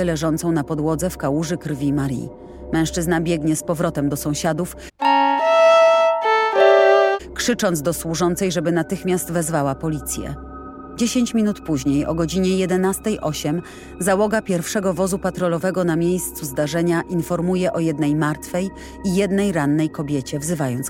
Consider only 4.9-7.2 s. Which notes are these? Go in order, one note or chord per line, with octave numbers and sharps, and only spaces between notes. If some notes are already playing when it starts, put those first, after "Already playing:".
C#4 A5 A#5
E5
A4
G4 C#5 D5 E5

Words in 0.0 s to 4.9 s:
leżącą na podłodze w kałuży krwi Marii. Mężczyzna biegnie z powrotem do sąsiadów,